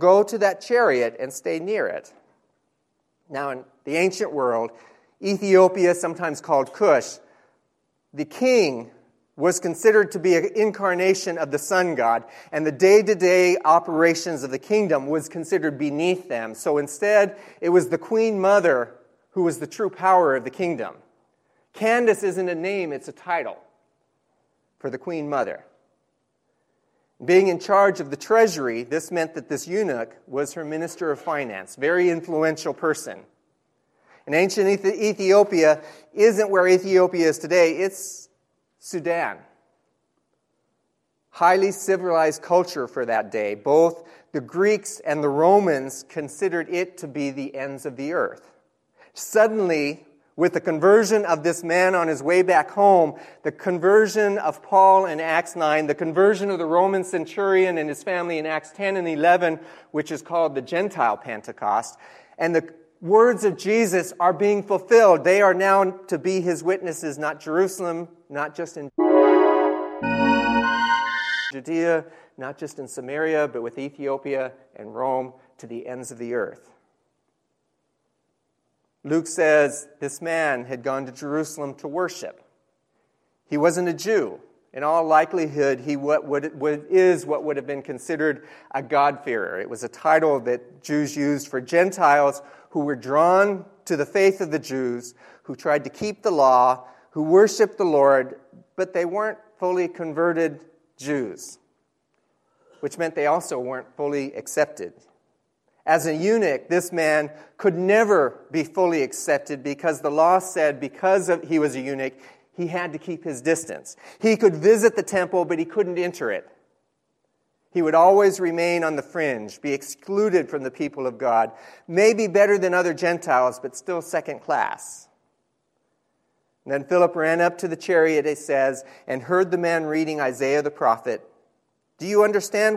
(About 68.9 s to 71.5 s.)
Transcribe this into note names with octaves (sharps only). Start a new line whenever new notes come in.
D#4 F4 F#4 G#4 C#5 B5
A1 A#3 C#4 A#5 F#6 D#7
A#5 C6 F#6 G6
F#6 G6 A6 A#6 C7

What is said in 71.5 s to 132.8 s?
Judea, not just in Samaria, but with Ethiopia and Rome to the ends of the earth. Luke says this man had gone to Jerusalem to worship. He wasn't a Jew. In all likelihood, he what would, what is what would have been considered a God-fearer. It was a title that Jews used for Gentiles who were drawn to the faith of the Jews, who tried to keep the law, who worshiped the Lord, but they weren't fully converted Jews, which meant they also weren't fully accepted. As a eunuch, this man could never be fully accepted because the law said because of, he was a eunuch, he had to keep his distance. He could visit the temple, but he couldn't enter it. He would always remain on the fringe, be excluded from the people of God, maybe better than other Gentiles, but still second class. And then Philip ran up to the chariot, it says, and heard the man reading Isaiah the prophet. Do you understand